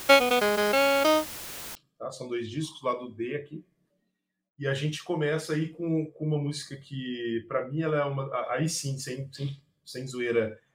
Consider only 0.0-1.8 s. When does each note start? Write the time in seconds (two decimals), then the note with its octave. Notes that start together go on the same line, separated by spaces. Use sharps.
0.09 C#4
0.20 B3
0.31 B3
0.41 G#3
0.57 G#3
0.73 C#4
1.05 D#4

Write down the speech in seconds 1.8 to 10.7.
Tá? São dois discos, lado D aqui. E a gente começa aí com, com uma música que, pra mim, ela é uma. Aí sim, sem, sem, sem zoeira,